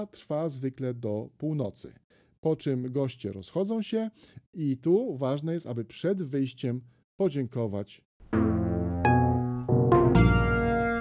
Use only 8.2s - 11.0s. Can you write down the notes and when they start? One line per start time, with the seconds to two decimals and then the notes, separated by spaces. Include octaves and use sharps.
8.33 F2 A2
9.05 B2 G#5
9.69 F#1 B2
9.92 A#1 C3 F4
10.15 A#1 G2 A#3 F5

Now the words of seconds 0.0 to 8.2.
trwa zwykle do północy, po czym goście rozchodzą się i tu ważne jest, aby przed wyjściem podziękować